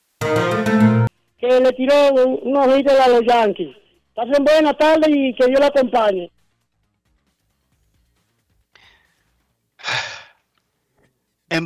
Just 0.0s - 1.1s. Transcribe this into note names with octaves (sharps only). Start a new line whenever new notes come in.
D#3
F3
A3
A3
A#2